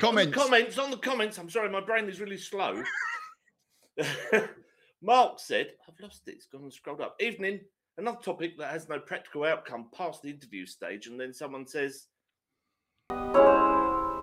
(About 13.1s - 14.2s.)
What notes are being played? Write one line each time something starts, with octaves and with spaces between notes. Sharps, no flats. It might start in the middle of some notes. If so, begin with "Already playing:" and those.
Already playing: G3 B3 D#5
G#3 C#4 E4 C#5
C5